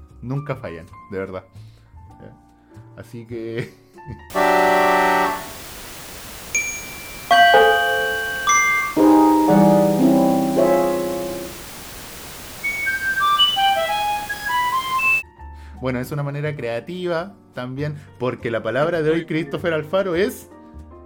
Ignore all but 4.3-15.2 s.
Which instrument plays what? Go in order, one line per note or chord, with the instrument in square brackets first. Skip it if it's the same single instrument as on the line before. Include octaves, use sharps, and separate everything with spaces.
[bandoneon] F#3 D4 F#4 G4 D5 E5
[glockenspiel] D7
[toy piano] F5 [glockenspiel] C#6 G6 F#7
[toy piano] A4 C5 G#5
[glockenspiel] D6 C7
[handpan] D#4 G4 G#4 B4 C5
E3 G3 G#4 D5 F#5
C4 C#4 E4
F4 G#4 C5 C#5 E5
[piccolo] C#7
G6
D6
F#7
G5
E5
G#5
G#6
B5
C6
E7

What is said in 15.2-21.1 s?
bueno, es una manera creativa también. Porque la palabra de hoy, Christopher Alfaro, es